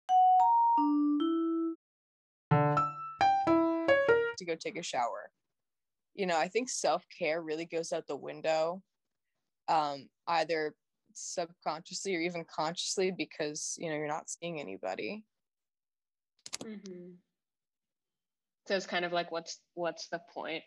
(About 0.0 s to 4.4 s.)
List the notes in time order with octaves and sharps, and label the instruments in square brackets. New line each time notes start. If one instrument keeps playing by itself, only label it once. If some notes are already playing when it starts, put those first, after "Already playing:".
[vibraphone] F#5
A#5
D4
E4
[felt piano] D3
E6
G5
E4
C#5
A#4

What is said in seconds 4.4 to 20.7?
to go take a shower. You know, I think self-care really goes out the window. Um, either subconsciously or even consciously because you know you're not seeing anybody Mm-hmm. So it's kind of like, what's what's the point?